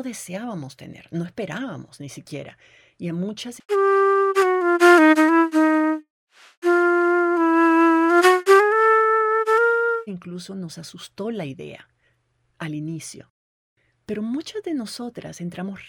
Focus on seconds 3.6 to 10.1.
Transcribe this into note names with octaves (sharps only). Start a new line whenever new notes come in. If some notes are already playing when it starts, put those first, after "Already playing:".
G#4
G4
G4
F#4
F4
F4
D#4
D#4
E4
D#4
F4
E4
F4
F#4
G4
G#4
A4
A4
A#4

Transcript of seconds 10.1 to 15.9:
incluso nos asustó la idea al inicio. Pero muchas de nosotras entramos